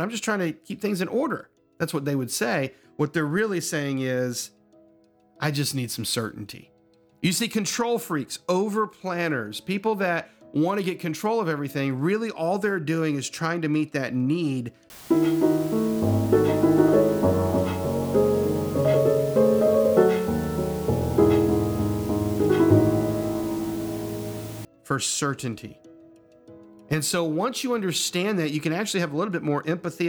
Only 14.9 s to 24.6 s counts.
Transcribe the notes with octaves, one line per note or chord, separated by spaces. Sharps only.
D#3 E4
D#3 D#4 F#4
A3
G#1
D#3 F#4 A4
D#4
D#3 E4
D#4 F#4
D#5
G#3 A4 C#5
F#2
F#2
F#1
G#3 G#4 C5
D#3
C#3 C#5
D#5
A4 C#5
C#3 A4 C#5
A3 G#4 C5
D#5
A3
C#5
C5
F#3 F#4 A4
D#2
F#3
E1
G#2 E4 G#4
G#2
G#2
G#2
D#3 G#4
F#4
E4
A1 D#4 F#4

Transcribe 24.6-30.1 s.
for certainty. And so once you understand that, you can actually have a little bit more empathy,